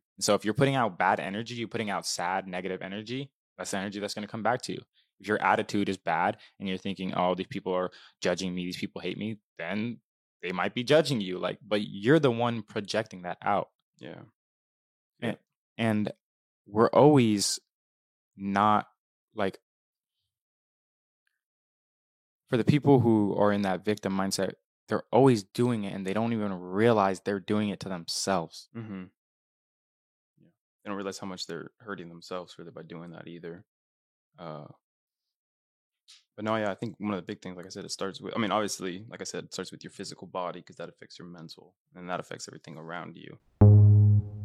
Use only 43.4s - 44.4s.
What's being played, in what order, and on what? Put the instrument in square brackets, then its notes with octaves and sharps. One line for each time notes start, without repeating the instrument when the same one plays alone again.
[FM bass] G#2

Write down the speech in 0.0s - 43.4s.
So if you're putting out bad energy, you're putting out sad, negative energy, that's the energy that's going to come back to you. If your attitude is bad and you're thinking, oh, these people are judging me, these people hate me, then they might be judging you. Like, but you're the one projecting that out. Yeah. And we're always not like for the people who are in that victim mindset, they're always doing it and they don't even realize they're doing it to themselves. Mm-hmm. They don't realize how much they're hurting themselves really by doing that either. Uh, but no, yeah, I think one of the big things, like I said, it starts with. I mean, obviously, like I said, it starts with your physical body because that affects your mental, and that affects everything around you.